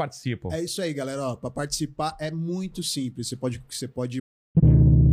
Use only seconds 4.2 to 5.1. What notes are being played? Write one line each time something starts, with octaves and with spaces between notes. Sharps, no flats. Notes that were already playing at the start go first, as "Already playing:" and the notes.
E3
C#2 B2 D#3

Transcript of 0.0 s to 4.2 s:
participam? É isso aí, galera. Para participar é muito simples. Você pode, você pode